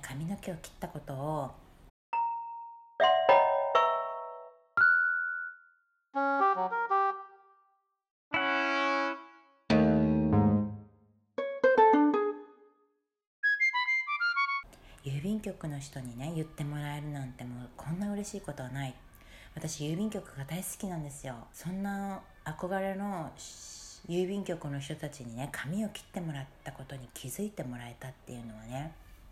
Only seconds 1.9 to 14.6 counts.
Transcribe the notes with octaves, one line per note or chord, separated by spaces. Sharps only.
A#5
D5 E5 F#5 C6
C#5 D#5 G5 A#5 B5
B4 E5 G#5 A#5 C#6 E6
F6 F#6
C#4
G4
F#3
A#4
G4
C#4 E4 F#5
D#2 A3
G#2
C#5
C5
A4
D4
G#4
G#6
C7
B5
C7
D6
F6
C#6
C#6